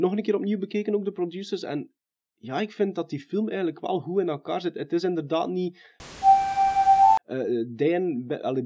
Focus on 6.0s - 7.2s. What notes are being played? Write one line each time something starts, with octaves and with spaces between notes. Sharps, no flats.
G5
A5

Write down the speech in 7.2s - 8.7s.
eh dijen, be,